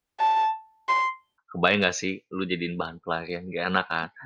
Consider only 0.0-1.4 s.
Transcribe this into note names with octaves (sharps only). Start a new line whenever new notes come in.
A5
C6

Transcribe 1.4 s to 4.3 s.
Kebayang gak sih lu jadiin bahan pelarian gak enak kan